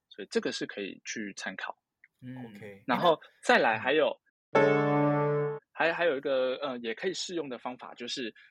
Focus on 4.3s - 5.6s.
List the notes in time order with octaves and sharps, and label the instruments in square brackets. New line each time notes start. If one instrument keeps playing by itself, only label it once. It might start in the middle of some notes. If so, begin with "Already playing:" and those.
[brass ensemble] D3 [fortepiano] G#3 A4 C#5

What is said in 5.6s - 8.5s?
还还有一个呃，也可以适用的方法，就是